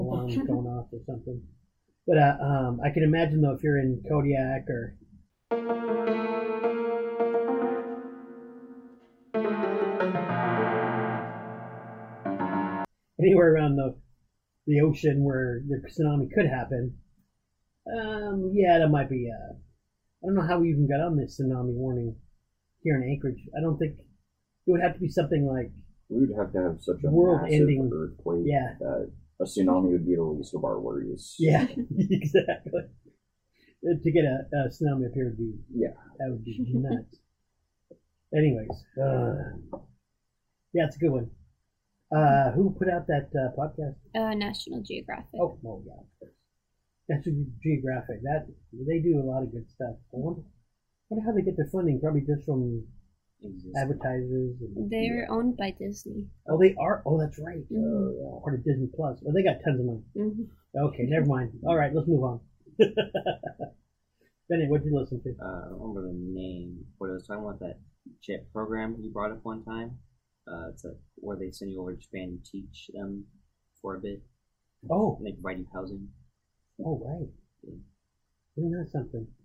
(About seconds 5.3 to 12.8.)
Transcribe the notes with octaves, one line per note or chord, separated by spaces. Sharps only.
A#3
A#3
A3
A3
A#3
A#3
A#3
C4
B3
A3
G#3
G3
G3
F#3
F3
B2
A#2
A2
G2
F#2
G2